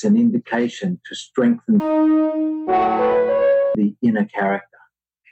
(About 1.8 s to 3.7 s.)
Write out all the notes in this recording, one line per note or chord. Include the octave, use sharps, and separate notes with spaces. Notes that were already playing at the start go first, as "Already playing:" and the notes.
Already playing: D#4
A2 F#3 A3 F#4
B4
C#5